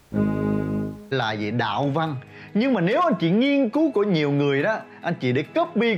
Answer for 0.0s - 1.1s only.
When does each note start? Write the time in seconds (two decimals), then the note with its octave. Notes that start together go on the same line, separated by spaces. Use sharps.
0.12 G#1 G#3